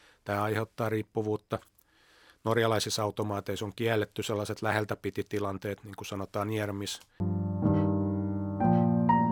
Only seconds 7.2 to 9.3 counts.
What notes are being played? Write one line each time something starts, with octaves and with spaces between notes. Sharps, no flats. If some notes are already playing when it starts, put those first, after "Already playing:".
Already playing: G2 F3
G2 D#3
A#2 F3 G5
A#5